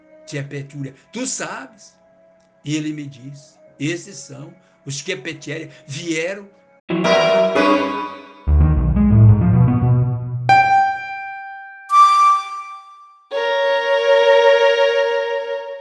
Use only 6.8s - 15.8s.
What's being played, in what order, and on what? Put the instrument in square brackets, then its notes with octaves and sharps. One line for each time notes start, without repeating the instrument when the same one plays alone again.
[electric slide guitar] F2 E3 F#3
[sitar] F#3 B3 A#4 [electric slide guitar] E5
[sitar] G2 C#4 B4 [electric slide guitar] G#4
[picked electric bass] D2
D#3
B1
G#3
A2
G#2
F3
B2
B3
B2
[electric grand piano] G5
[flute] D6
[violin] A#4 C#5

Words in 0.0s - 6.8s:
te petúria, tu sabes. E ele me disse, esses são os que vieram